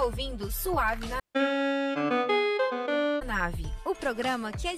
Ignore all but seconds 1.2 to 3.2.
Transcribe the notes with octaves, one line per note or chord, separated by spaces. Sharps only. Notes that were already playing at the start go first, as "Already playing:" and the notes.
C#4
D3
B3
G#4
C5
B3
D4